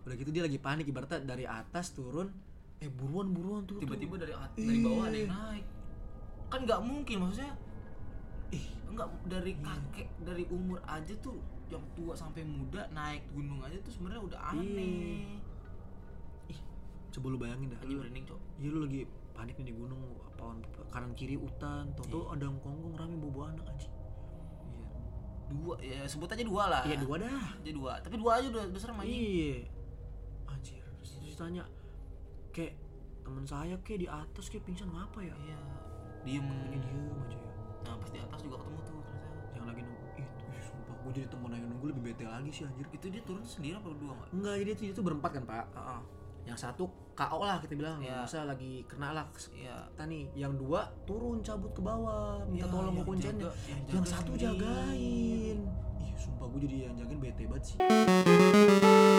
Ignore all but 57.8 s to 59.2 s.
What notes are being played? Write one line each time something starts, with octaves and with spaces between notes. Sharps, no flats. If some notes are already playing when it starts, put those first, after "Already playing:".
Already playing: F#4
A3
F#3
F3 G#4
F#3
G#3
G3
G3 A4